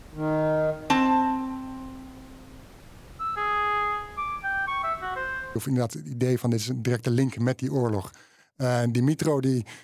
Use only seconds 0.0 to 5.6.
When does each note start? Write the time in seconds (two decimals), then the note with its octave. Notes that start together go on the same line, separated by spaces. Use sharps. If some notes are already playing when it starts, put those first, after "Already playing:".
0.14 D#3
0.90 C4 A5
3.20 E6
3.37 G#4
4.18 D6
4.44 G5
4.68 C#6
4.84 E5
5.02 F#4
5.16 C5